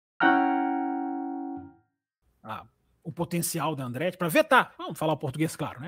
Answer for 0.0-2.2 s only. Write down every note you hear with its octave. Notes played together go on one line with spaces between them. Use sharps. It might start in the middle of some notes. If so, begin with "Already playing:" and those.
C#4 E4 F#5 G5 A#5 F6